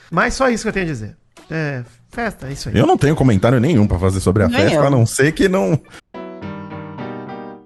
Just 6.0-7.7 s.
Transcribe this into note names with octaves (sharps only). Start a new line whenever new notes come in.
F#3 B3 E4
G2 D#3 G3
G2 D#3 G3
B2 G3 A#3 D#4 G4
B2 G3 A#3 D#4 G4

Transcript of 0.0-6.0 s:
Mas só isso que eu tenho a dizer. É, festa, é isso aí. Eu não tenho comentário nenhum pra fazer sobre a Nem festa, eu. a não ser que não,